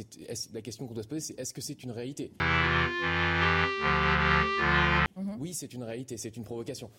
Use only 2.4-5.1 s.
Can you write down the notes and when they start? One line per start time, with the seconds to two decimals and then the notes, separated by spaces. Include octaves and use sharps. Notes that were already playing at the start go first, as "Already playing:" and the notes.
Already playing: E2 C3 E3 E4
2.61 F4
3.01 F2 E3
3.40 G4
3.79 D2 D3 F3
4.18 G4
4.57 D2 D3 F3 F4